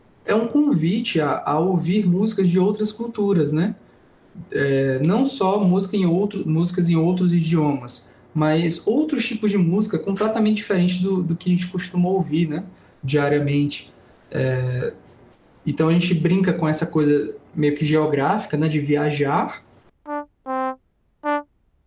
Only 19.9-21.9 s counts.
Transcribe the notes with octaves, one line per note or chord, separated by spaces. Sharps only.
D4
C4
D4